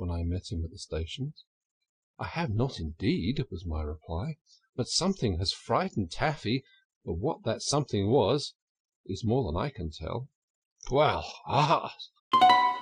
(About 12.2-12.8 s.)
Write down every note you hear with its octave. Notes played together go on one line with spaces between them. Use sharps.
C6
F#5
B5